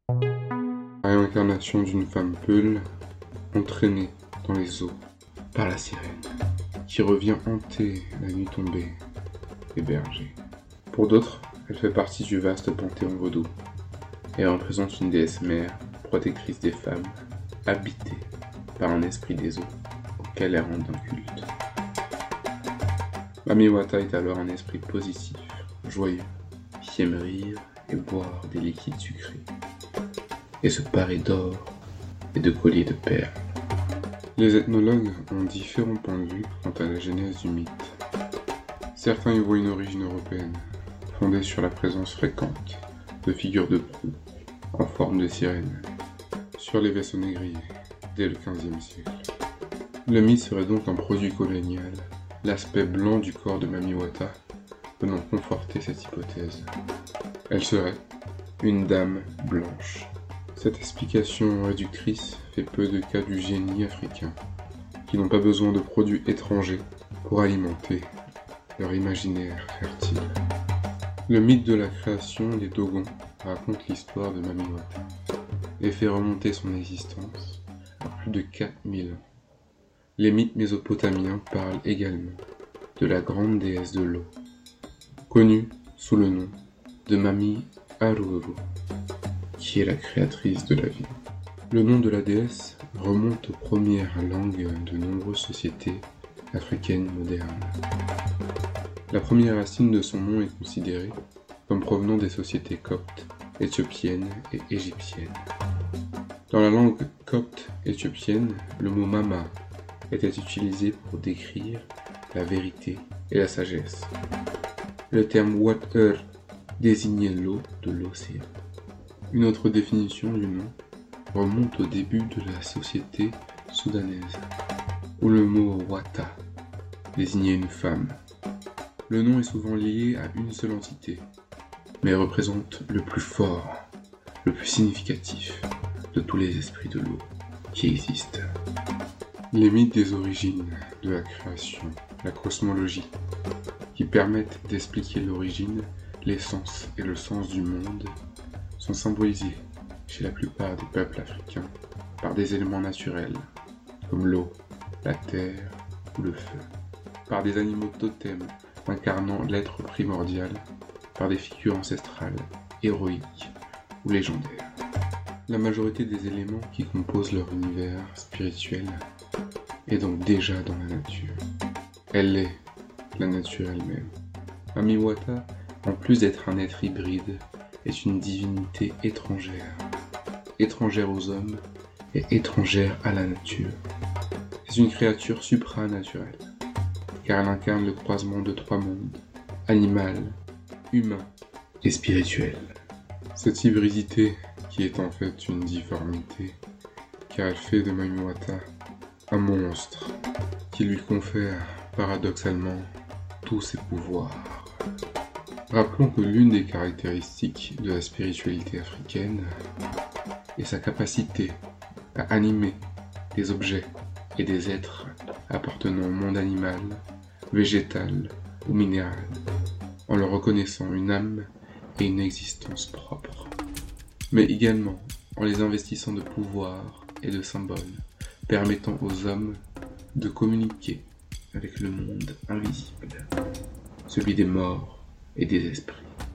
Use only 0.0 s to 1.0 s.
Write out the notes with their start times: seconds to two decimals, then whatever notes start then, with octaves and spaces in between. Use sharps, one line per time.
0.09 B2
0.22 G#4
0.51 B3